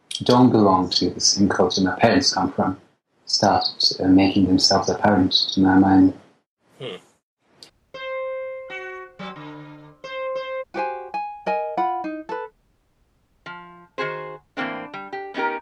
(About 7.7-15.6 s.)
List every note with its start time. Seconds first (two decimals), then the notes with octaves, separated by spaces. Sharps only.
7.94 C5
8.70 F#4
9.19 F#3
9.36 D3
10.04 C5
10.35 C5
10.74 F#4 G4 C5 G#5
11.14 G#5
11.46 A#4 D#5 G#5
11.77 F4 F#5 B5
12.04 D#4
12.29 A4 B4
13.46 F3
13.98 D#3 F#4 G#4 C5
14.57 A2 E3 A#3 C4 D4
14.94 G3
15.13 G4
15.34 B3 C#4 D#4 G4 A#4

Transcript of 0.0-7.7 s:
don't belong to the same culture my parents come from started uh, making themselves apparent to my mind. Hmm.